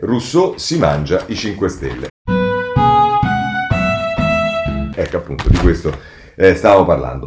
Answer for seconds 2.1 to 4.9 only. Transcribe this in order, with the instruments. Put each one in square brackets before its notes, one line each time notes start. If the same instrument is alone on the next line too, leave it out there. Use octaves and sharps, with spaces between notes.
[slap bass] G#2 F#3 B3 [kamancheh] B4
[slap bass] B2 A#3 C#4 [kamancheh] G#4
[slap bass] B2 G#3 C#4 [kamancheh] F#5
[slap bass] G#2 F#3 B3 [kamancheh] E5
[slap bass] E2 D#3 G#3 B3 [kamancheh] E5
[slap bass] C#2 C#3 E3 G#3